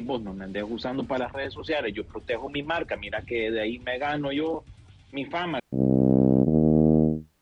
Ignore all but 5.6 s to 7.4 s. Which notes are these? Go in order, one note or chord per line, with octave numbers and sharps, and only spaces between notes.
C2
D#2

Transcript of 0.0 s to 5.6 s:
vos no me andes usando para las redes sociales, yo protejo mi marca, mira que de ahí me gano yo mi fama,